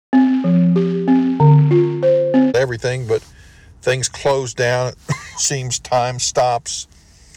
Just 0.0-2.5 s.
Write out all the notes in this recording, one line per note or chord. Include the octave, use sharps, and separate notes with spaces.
C4
F3
G4
C4
D3
F4
C5
C4